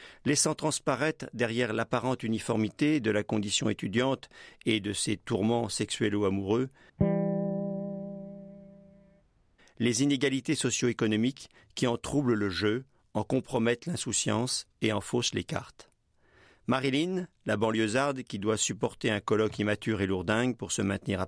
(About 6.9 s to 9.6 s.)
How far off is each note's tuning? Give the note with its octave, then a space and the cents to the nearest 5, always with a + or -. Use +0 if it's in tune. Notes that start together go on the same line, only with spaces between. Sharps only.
E3 +25 G3 +15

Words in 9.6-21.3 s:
les inégalités socio-économiques qui en troublent le jeu, en compromettent l'insouciance et en faussent les cartes. Marilyn, la banlieusarde qui doit supporter un colloque immature et lourdingue pour se maintenir à